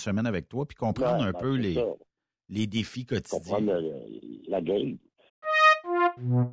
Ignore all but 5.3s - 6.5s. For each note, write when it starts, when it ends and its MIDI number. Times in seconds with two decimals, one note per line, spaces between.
5.45 5.72 75
5.86 6.06 65
6.19 6.42 47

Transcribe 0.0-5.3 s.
semaine avec toi, puis comprendre Ouais, un ben, peu les, ça. les défis quotidiens. comprendre le- la game.